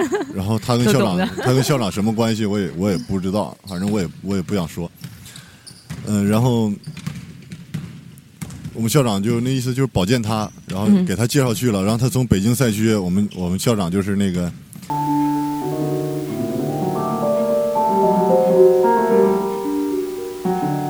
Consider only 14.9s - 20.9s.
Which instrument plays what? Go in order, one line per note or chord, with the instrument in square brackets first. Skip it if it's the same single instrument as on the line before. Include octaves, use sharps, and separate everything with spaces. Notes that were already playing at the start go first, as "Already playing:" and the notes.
Already playing: [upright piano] D3 [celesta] A5
[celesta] D4
A4
[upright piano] D3 [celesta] F#4
[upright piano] D#3
D3
[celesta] F#4
D#4
[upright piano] A2
[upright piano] A#2 [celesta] D#4
[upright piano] C3
D3
[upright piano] D#3 [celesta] G5
[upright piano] F#3
[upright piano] A3 [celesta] D6
[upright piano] A#3
[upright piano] A3 [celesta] D5
[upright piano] A#3
[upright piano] A3 [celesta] D5
[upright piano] A3 [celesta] A5
[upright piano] G3
[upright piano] F#3 [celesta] D#5
[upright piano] G3
F#3
[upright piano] F#3 [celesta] C5
[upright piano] G3
F#3
[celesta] F#4
[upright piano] A#3 [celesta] A#5
[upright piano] A3
[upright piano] G3 [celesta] A#4
[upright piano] G3
[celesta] G4
D4
F#4
A#4
[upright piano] F#3 [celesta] G5
[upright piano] D3
[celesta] D#5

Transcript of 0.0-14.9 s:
然后他跟校长， 他跟校长什么关系，我也我也不知道。反正我也我也不想说。嗯，然后我们校长就那意思就是保荐他，然后给他介绍去了。然后他从北京赛区，我们我们校长就是那个。